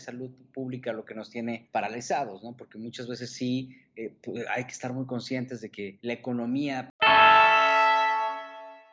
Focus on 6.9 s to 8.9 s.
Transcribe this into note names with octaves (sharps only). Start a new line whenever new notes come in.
C#4 A4 E5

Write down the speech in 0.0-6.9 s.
salud pública lo que nos tiene paralizados, ¿no? Porque muchas veces sí eh, pues, hay que estar muy conscientes de que la economía,